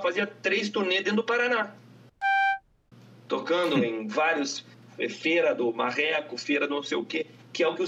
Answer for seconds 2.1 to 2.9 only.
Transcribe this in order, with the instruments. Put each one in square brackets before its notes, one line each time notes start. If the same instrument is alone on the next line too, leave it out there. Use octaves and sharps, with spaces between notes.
[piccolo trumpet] G5